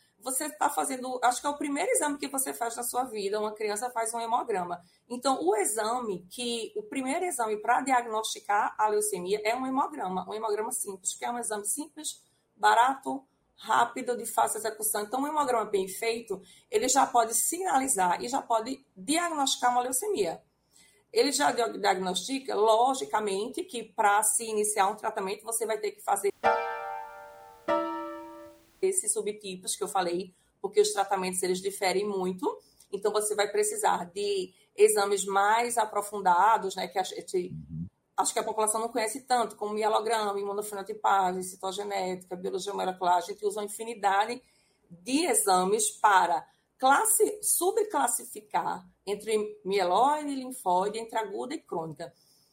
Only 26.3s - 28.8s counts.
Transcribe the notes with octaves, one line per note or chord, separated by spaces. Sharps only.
A#4 D5 E5 F5 G5 A5
E4 D5 E5 A#5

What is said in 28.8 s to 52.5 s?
esses subtipos que eu falei, porque os tratamentos eles diferem muito. Então você vai precisar de exames mais aprofundados, né, que a gente acho que a população não conhece tanto, como mielograma, imunofenotipagem, citogenética, biologia molecular. A gente usa uma infinidade de exames para classe, subclassificar entre mieloide e linfóide, entre aguda e crônica.